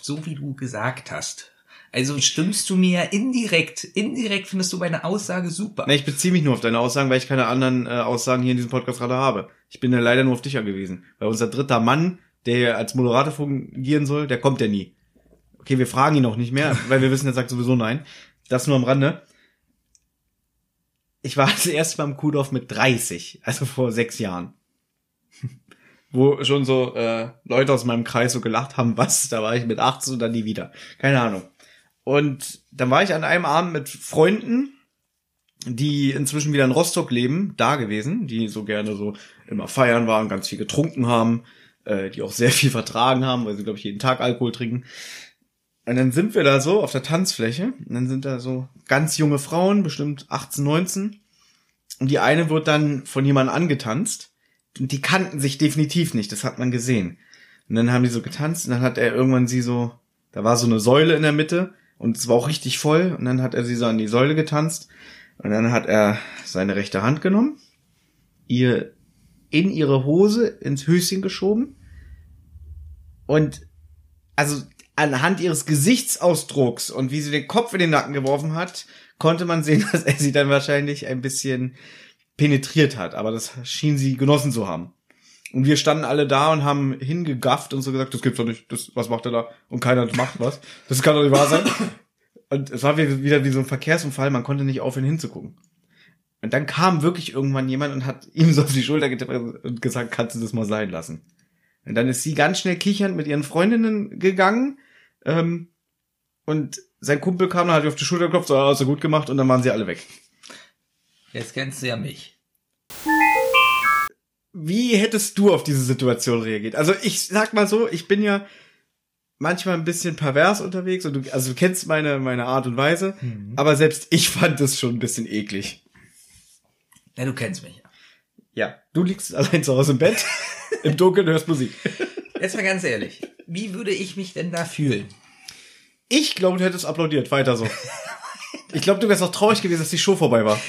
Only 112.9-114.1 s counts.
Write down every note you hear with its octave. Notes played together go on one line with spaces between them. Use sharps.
D#4 A5 A6
G#5 A5 B6 C7 D#7
A#4 C5
C6 D6 D7 E7 F7 G7
D6 E6 G6 G#6 C#7